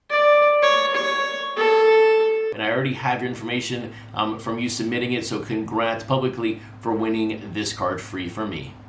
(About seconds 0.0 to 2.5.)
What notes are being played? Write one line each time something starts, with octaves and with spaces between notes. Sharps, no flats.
D5
C#5
C#5
A4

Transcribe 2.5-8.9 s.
And I already have your information um, from you submitting it, so congrats publicly for winning this card free for me.